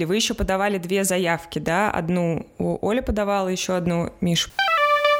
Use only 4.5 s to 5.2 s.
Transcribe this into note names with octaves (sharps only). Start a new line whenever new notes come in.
G5
E5
D5
D5